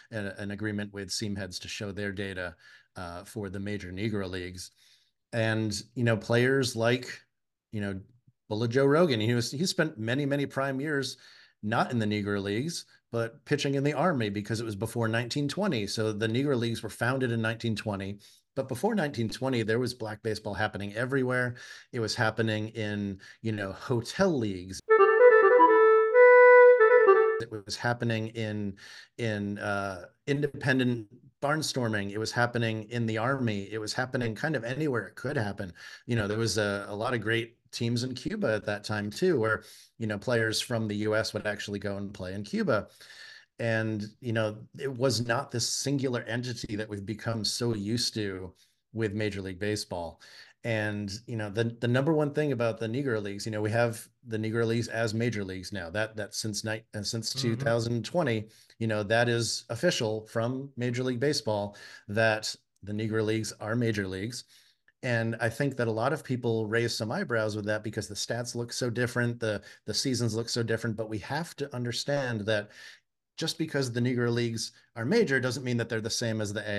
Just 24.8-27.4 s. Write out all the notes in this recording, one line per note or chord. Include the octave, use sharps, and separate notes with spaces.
A4
G4
A4
B4
A4
G4
B4
E4
A4
B4
A4
B4
A4
G4
A4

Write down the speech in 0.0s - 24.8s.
a an agreement with Seamheads to show their data uh, for the major Negro leagues, and you know players like you know Bullet Joe Rogan. He was he spent many many prime years not in the Negro leagues, but pitching in the Army because it was before 1920. So the Negro Leagues were founded in 1920. But before 1920, there was black baseball happening everywhere. It was happening in, you know, hotel leagues.